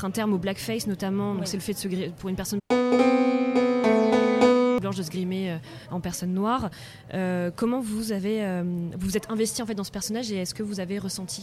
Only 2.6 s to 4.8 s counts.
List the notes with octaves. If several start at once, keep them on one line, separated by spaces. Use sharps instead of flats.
B3
B3
C4
B3
A3
B3
B3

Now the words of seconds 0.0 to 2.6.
un terme au blackface notamment, donc c'est le fait de se pour une personne